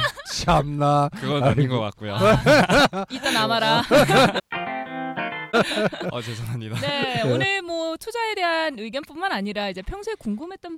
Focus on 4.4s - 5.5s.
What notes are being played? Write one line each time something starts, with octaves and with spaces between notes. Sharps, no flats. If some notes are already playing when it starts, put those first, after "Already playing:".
F3 F4 G4 A#4
A3 C4 G4
E3 C4
F#3 A#3 D#4 F4 F#4
D#3 A4 B4 A5 C6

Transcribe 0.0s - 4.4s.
참나. 그건 아닌 것 같고요. 이따 남아라.